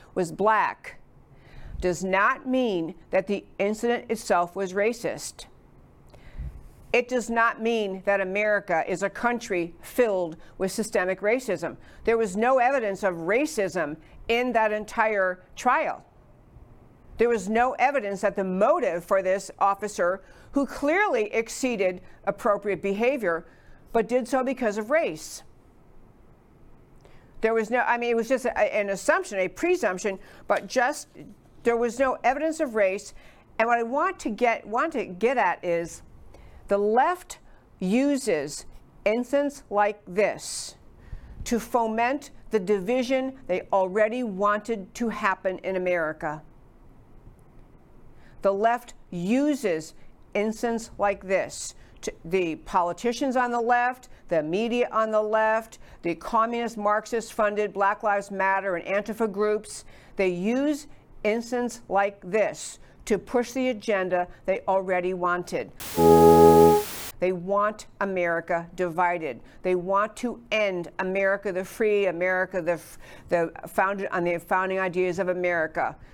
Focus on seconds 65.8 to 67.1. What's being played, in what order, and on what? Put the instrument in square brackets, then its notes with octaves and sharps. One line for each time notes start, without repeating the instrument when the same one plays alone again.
[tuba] E2 [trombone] G#4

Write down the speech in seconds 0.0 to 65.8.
was black, does not mean that the incident itself was racist. It does not mean that America is a country filled with systemic racism. There was no evidence of racism in that entire trial. There was no evidence that the motive for this officer, who clearly exceeded appropriate behavior, but did so because of race. There was no, I mean, it was just a, an assumption, a presumption, but just there was no evidence of race. And what I want to get want to get at is the left uses incidents like this to foment the division they already wanted to happen in America. The left uses incidents like this the politicians on the left, the media on the left, the communist Marxist funded Black Lives Matter and Antifa groups, they use incidents like this to push the agenda they already wanted.